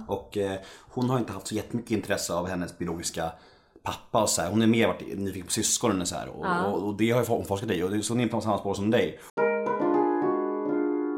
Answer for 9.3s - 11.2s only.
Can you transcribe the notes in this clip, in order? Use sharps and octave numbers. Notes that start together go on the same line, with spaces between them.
G#3 A#4
B4
D4 F4
G#4
G#3 F#4
D4 F4